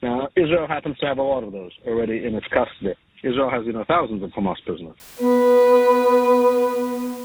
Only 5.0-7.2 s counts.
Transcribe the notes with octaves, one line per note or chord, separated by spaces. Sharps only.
B3 B4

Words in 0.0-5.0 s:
Now, Israel happens to have a lot of those already in its custody. Israel has, you know, thousands of Hamas prisoners.